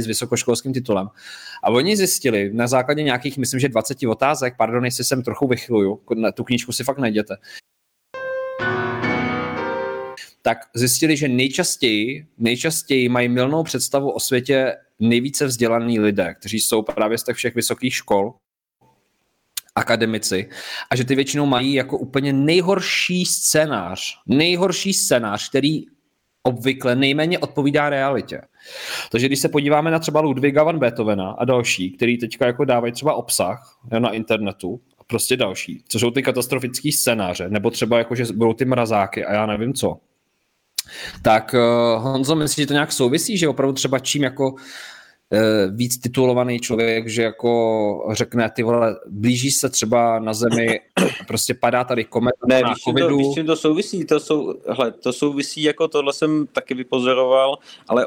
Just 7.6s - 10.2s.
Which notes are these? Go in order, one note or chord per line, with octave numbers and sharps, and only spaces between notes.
C5
G#1 A#2 F#4 F#6 A6
F#2 A2 D#3 B3 A6 C#7
G4 A#4 C5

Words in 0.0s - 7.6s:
s vysokoškolským titulem. A oni zjistili na základě nějakých, myslím, že 20 otázek, pardon, jestli jsem trochu vychyluju, tu knížku si fakt najděte,